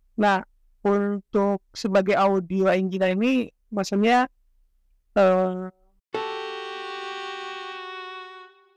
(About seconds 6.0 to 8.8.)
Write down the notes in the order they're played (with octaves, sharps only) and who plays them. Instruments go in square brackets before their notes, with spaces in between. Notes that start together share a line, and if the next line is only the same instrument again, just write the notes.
[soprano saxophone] F#4 [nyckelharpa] G4 [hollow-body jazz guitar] A4